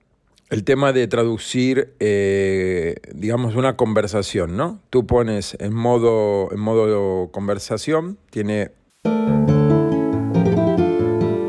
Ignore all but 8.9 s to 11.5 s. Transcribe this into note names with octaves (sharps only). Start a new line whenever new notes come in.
A3 A#4 D5
D2
D3 A4 C#5
E4
C#4
A2
F3 G4 A#4
G4 A#4
A4
E4 G4
G4
D4 F4 A4
A2
G3